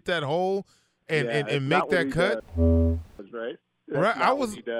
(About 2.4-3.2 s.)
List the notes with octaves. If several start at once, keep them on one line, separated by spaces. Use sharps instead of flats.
E2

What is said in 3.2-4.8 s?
does, right? That's right, I was.